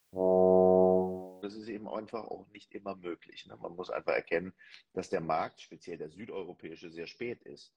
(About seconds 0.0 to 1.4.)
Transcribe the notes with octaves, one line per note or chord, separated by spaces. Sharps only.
F#2